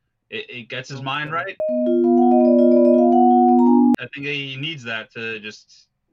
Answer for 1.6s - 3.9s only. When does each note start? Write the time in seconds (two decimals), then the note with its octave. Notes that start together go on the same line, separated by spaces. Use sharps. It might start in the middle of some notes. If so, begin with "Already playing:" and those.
Already playing: D#5
1.69 B3
1.86 F4
2.04 B3 F5
2.17 F#5
2.22 F4
2.31 D#5
2.40 B3 D5
2.59 F4 D#5
2.72 D5
2.77 B3
2.85 D#5
2.94 F4 F5
3.12 B3 F#5
3.31 F4
3.48 B3
3.59 A#5
3.66 D4 G#5